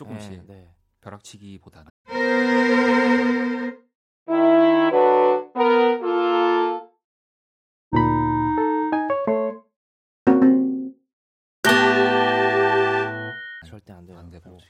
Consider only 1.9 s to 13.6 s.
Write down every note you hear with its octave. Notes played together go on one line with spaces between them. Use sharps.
B3 A#4 C5
D#3 E4
D3 F#3 D4 F#4 B4
B3 A#4
A#3 F4 A4
D2 A#2 D#4 B5
A4
D#4 G#5
C#5
A3 C#5 C6
A#3 C4 C#4 F#4
C4
A2 B3 G4 A5 F#6 A#6 G7